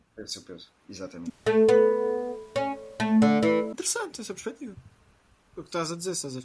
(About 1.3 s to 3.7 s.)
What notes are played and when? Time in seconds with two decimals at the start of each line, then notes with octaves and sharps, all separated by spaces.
1.46 A3
1.69 B3
2.56 C#4
3.00 A3
3.22 D3
3.43 E3